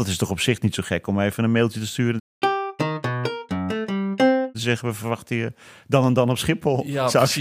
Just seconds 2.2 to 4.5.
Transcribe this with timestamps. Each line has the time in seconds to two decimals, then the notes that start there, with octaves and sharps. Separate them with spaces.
2.43 G4
2.80 D#3
3.04 B2
3.25 A#4
3.51 F#2
3.70 A3
3.88 G3
4.20 C4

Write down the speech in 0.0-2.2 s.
Dat is toch op zich niet zo gek om even een mailtje te sturen en